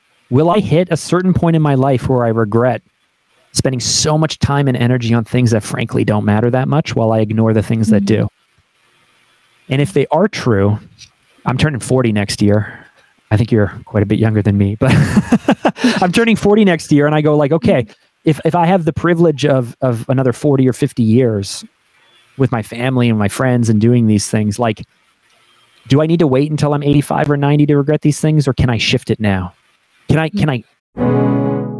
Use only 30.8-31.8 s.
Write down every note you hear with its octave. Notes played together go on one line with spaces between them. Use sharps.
B2 D3 E3 G#3 B3 C#4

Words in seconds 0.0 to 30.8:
Will I hit a certain point in my life where I regret spending so much time and energy on things that frankly don't matter that much while I ignore the things mm-hmm. that do. And if they are true, I'm turning 40 next year. I think you're quite a bit younger than me, but I'm turning 40 next year and I go like, okay, if if I have the privilege of of another 40 or 50 years with my family and my friends and doing these things, like do I need to wait until I'm 85 or 90 to regret these things or can I shift it now? Can I can I